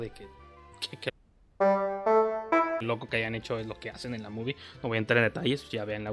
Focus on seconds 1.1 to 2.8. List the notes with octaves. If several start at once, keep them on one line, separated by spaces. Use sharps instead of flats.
G3
A3
E4